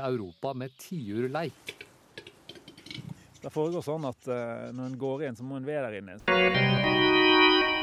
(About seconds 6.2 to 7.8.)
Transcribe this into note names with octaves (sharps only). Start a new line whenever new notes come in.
F#3 A#3 F#4 B4 C#5 F5
C3 G3 D#5 G5 C6
D#4 F#4 D#5 G5 B5